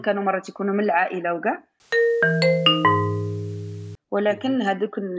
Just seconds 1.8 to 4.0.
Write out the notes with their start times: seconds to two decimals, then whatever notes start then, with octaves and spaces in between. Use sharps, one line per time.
1.92 A#4
2.23 E3
2.42 C5
2.66 D#4
2.85 G#2